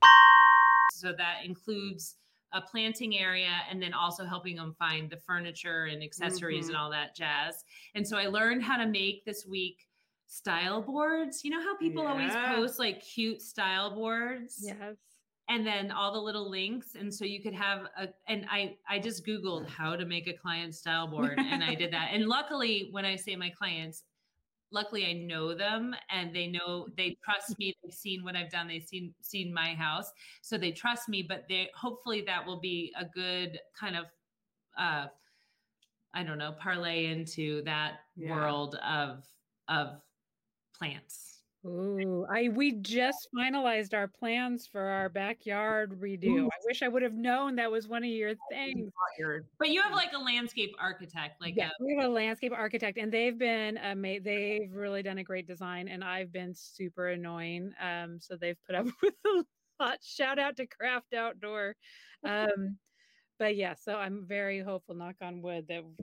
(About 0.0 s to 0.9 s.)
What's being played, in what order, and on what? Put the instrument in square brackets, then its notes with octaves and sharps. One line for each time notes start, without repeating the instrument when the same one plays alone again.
[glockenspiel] A#5 C6 C#6 G6 A#6